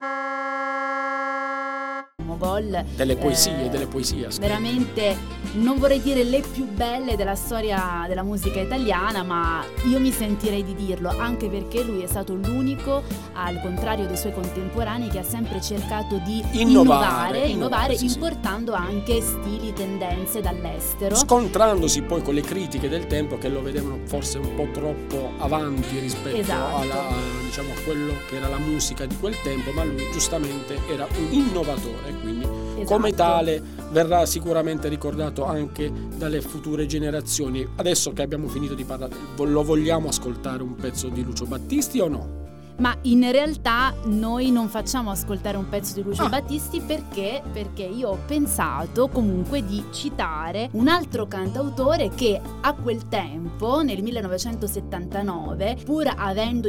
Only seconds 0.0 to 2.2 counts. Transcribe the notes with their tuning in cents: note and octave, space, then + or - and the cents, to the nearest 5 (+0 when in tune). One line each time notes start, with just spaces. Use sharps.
C#4 -40 C#5 +0 C6 +0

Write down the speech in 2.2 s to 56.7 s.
Mogol. Delle poesie, eh, delle poesie. ha. Veramente, non vorrei dire le più belle della storia della musica italiana, ma io mi sentirei di dirlo, anche perché lui è stato l'unico, al contrario dei suoi contemporanei, che ha sempre cercato di Innovare, innovare, innovare, sì, sì. importando anche stili, tendenze dall'estero. Scontrandosi poi con le critiche del tempo che lo vedevano forse un po' troppo avanti rispetto Esatto. alla, diciamo, a quello che era la musica di quel tempo, ma lui giustamente era un innovatore, quindi come Esatto. tale verrà sicuramente ricordato anche dalle future generazioni. Adesso che abbiamo finito di parlare, lo vogliamo ascoltare un pezzo di Lucio Battisti o no? Ma in realtà noi non facciamo ascoltare un pezzo di Lucio Ah. Battisti perché? Perché io ho pensato comunque di citare un altro cantautore che a quel tempo, nel 1979, pur avendo